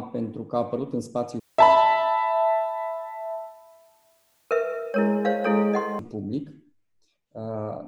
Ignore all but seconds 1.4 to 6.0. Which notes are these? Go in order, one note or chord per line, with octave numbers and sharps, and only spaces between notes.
E5 A5 B5
A#4 B4 E5
G#3 E4 A#4 C#5
C5 C#5 F5
G#3 E4 A4 C#5
D#5 F#5 C6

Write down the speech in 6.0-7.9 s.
public. Uh,